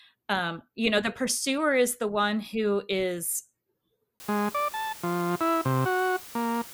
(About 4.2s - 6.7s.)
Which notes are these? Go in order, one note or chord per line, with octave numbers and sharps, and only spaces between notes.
G#3
D5
A5
F3
E4
C3
F#4
A#3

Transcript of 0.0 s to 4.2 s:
um, you know the pursuer is the one who is